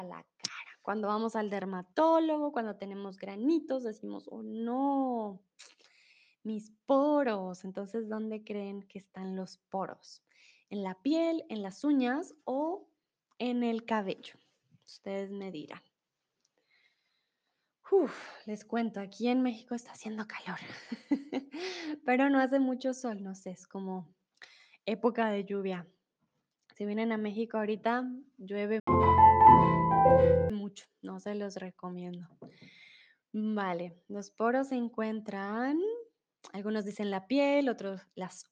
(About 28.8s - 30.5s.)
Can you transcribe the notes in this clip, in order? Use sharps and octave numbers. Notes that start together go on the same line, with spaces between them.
F2 C3 F3 A3 C6
B5
A5
A5
C2 C3 E3 A3 B5
C6
G5
F1 F2 E3 C5
B4